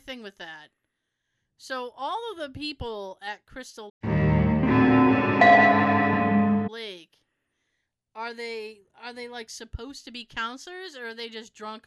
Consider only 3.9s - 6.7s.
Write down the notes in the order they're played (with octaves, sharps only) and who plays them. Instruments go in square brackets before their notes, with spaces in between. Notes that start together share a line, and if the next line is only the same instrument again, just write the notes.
[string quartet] D#2 [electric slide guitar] A2 G3
[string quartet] A#2 D3 [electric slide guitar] C4 F#4
[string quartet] G#2 D3 [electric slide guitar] C#4 G#4 C#5
[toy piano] F5
[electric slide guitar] G#3 A4